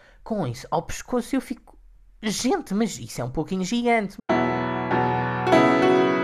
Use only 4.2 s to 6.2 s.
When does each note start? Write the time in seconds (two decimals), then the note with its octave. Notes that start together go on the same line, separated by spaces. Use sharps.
4.29 E2 B2 F#3 B3 E4
4.91 E2 B2 F#3 B3
5.47 F#4
5.52 C#3 F#3 B3 E4
5.82 F#4